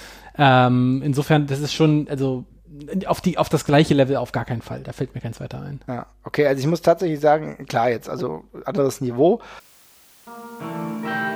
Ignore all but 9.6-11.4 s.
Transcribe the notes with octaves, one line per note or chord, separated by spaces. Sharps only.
A#3
D3 E3 A3 C#6
D#3 G3 A#4 E5 G5